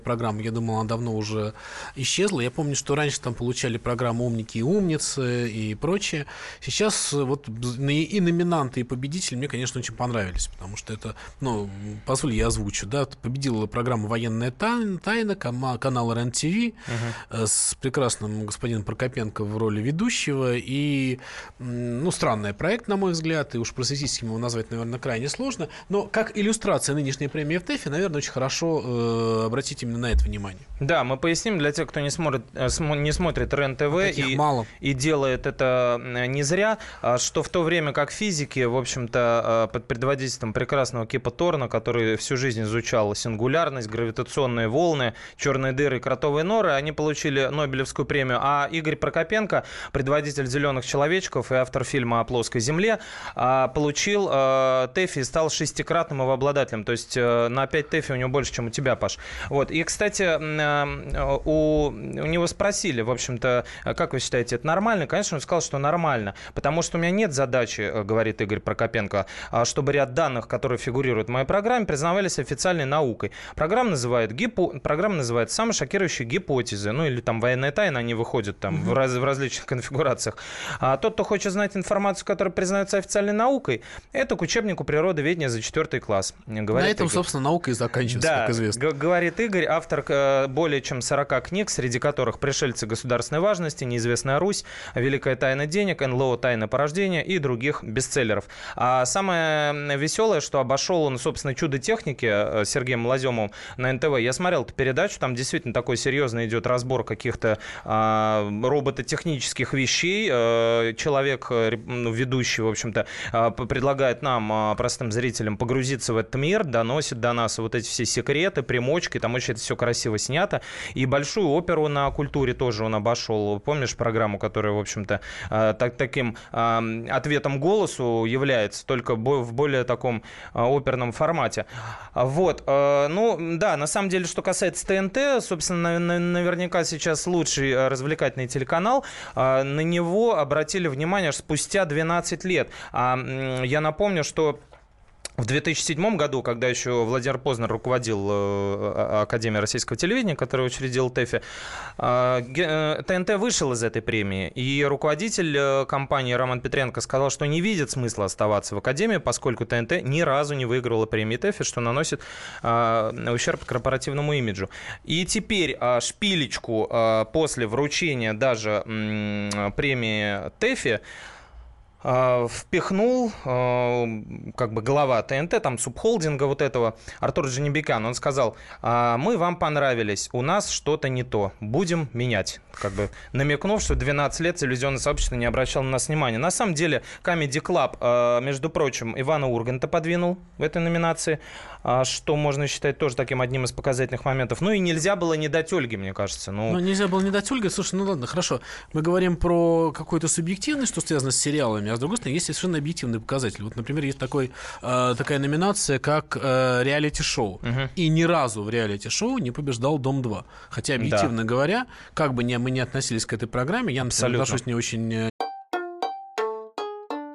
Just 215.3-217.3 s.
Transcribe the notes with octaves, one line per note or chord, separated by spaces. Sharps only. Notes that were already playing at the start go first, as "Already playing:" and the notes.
G5
F4
G5
A3
G#4
D4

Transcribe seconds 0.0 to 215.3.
программа». Я думал, она давно уже исчезла. Я помню, что раньше там получали программу «Умники и умницы» и прочее. Сейчас э, вот и номинанты, и победители мне, конечно, очень понравились, потому что это, ну, позволь, я озвучу, да, победила программа «Военная тайна», тайна канал РЕН-ТВ э, с прекрасным господином Прокопенко в роли ведущего, и, ну, странный проект, на мой взгляд, и уж просветительским его назвать, наверное, крайне сложно, но как иллюстрация нынешней премии в ТЭФе, наверное, очень хорошо э, обратить именно на это внимание. Да, мы поясним для тех, кто не смотрит, э, смо- не смотрит РЕН-ТВ таких и, мало. и делает это не зря, а, что в то время как физики, в общем-то, э, под предводительством прекрасного Кипа Торна, который всю жизнь изучал сингулярность, гравитационные волны, черные дыры кротовые норы, они получили Нобелевскую премию, а Игорь Прокопенко, предводитель «Зеленых человечков» и автор фильма о плоской земле, а, получил ТЭФИ и стал шестикратным его обладателем. То есть э, на 5 ТЭФИ у него больше, чем у тебя, Паш. Вот. И, кстати, э, у, у него спросили, в общем-то, как как вы считаете, это нормально? Конечно, он сказал, что нормально, потому что у меня нет задачи, э, говорит Игорь Прокопенко, а, чтобы ряд данных, которые фигурируют в моей программе, признавались официальной наукой. Программа называет, гипо... Программа называет самые шокирующие гипотезы, ну или там военная тайна, они выходят там в, раз... в различных конфигурациях. А тот, кто хочет знать информацию, которая признается официальной наукой, это к учебнику природоведения за четвертый класс. Говорит На этом, Игорь. собственно, наука и заканчивается, да, как известно. говорит Игорь, автор э, более чем 40 книг, среди которых «Пришельцы государственной важности», «Неизвестная Русь», «Великая тайна денег», «НЛО. Тайна порождения» и других бестселлеров. А самое веселое, что обошел он, собственно, «Чудо техники» э, Сергеем Лаземовым на НТВ. Я смотрел эту передачу, там действительно такой серьезный идет разбор каких-то а, робототехнических вещей. А, человек, ну, ведущий, в общем-то, а, предлагает нам, а, простым зрителям, погрузиться в этот мир, доносит до нас вот эти все секреты, примочки, там очень это все красиво снято. И большую оперу на культуре тоже он обошел. Помнишь программу, которая, в общем-то, а, так, таким а, ответом голосу является, только в более таком оперном формате. Вот. Ну, да, на самом деле, что касается ТНТ, собственно, наверняка сейчас лучший развлекательный телеканал. На него обратили внимание спустя 12 лет. Я напомню, что в 2007 году, когда еще Владимир Познер руководил э, Академией российского телевидения, который учредил ТЭФИ, э, ТНТ вышел из этой премии. И руководитель э, компании Роман Петренко сказал, что не видит смысла оставаться в Академии, поскольку ТНТ ни разу не выигрывала премии ТЭФИ, что наносит ущерб корпоративному имиджу. И теперь шпилечку после вручения даже премии ТЭФИ а, впихнул а, как бы глава ТНТ, там субхолдинга вот этого, Артур Джанибекян, он сказал, «А, мы вам понравились, у нас что-то не то, будем менять. Как бы намекнув, что 12 лет телевизионное сообщество не обращало на нас внимания. На самом деле, Comedy Club, между прочим, Ивана Урганта подвинул в этой номинации, что можно считать тоже таким одним из показательных моментов. Ну и нельзя было не дать Ольге, мне кажется. Ну, ну нельзя было не дать Ольге. Слушай, ну ладно, хорошо. Мы говорим про какую-то субъективность, что связано с сериалами, а с другой стороны, есть совершенно объективный показатель. Вот, например, есть такой, э, такая номинация, как э, реалити-шоу. Угу. И ни разу в реалити-шоу не побеждал «Дом-2». Хотя, объективно да. говоря, как бы мы не относились к этой программе, я, например, отношусь не очень э,